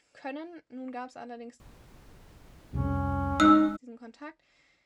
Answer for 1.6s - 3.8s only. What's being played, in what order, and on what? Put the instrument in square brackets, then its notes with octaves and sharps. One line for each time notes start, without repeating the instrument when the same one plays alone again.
[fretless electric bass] C2 F2 C3 [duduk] C#4
[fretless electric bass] G#3 [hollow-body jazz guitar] D#4 [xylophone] E6 F#6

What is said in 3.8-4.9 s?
diesen Kontakt.